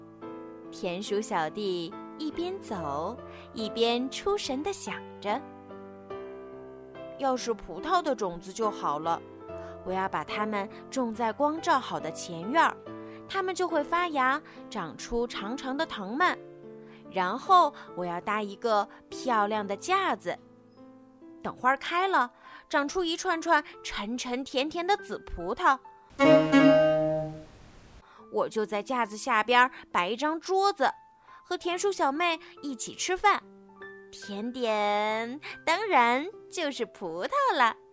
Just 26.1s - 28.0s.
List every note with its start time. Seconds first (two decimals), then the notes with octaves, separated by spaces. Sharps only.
26.20 C#4
26.24 D#3 D#4
26.53 C#4
26.58 D#3 D#4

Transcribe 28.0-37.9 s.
我就在架子下边摆一张桌子，和田鼠小妹一起吃饭。甜点当然就是葡萄了，